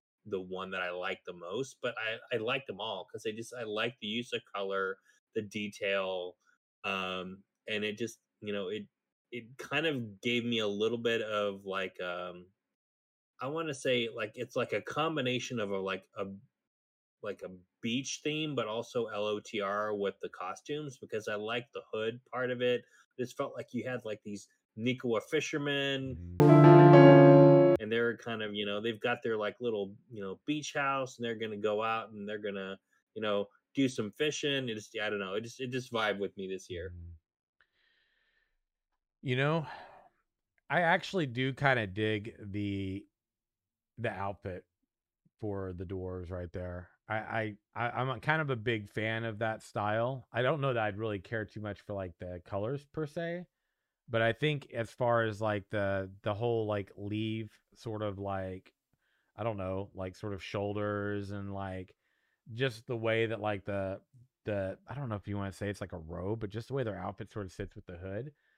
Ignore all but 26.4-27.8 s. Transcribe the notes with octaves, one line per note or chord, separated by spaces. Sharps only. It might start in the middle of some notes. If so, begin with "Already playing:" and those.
Already playing: D3 F3
E4
F3
F3
C#4
F3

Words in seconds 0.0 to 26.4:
the one that I like the most, but I, I like them all because I just I like the use of color, the detail, um, and it just you know it it kind of gave me a little bit of like um I want to say like it's like a combination of a like a like a beach theme, but also LOTR with the costumes because I like the hood part of it. It just felt like you had like these Nikua fisherman, mm-hmm.